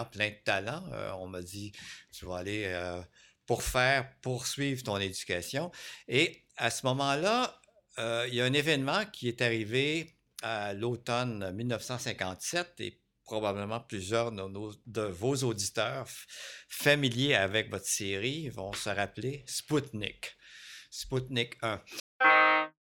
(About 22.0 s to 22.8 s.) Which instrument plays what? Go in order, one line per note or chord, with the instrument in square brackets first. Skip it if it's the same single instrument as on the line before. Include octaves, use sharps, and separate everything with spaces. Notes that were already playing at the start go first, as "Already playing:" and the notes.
[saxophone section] C4
D#3
D#4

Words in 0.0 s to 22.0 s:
plein de talent, on m'a dit, tu vas aller pour faire, poursuivre ton éducation. Et à ce moment-là, euh, il y a un événement qui est arrivé à l'automne 1957 et probablement plusieurs de, vos auditeurs familiers avec votre série vont se rappeler Sputnik. Sputnik 1.